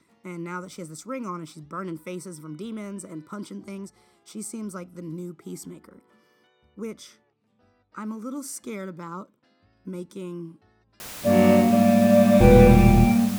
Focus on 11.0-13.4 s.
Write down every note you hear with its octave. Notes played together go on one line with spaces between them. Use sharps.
G2 F#3 A#3 D5
G#2 G3 D5
E1 A#2 B4 G5
A#3